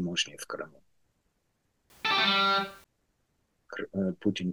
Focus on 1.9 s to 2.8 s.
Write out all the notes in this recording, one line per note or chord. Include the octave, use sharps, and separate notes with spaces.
A4
G4
A3
G3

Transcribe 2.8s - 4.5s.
Eh, Putin